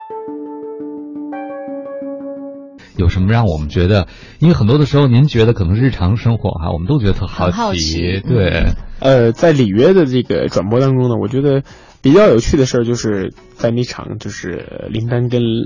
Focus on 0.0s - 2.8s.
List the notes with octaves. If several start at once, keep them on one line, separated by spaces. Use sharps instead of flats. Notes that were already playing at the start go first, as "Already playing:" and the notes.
Already playing: A5
A4
D4
A4
A4
D4
D4
D4
C#5 G5
C#5
C#4
C#5
C#4
C#4
C#4
C#4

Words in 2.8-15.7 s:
有什么让我们觉得？因为很多的时候，您觉得可能日常生活哈，我们都觉得特好奇。对，呃，在里约的这个转播当中呢，我觉得比较有趣的事儿，就是在那场就是林丹跟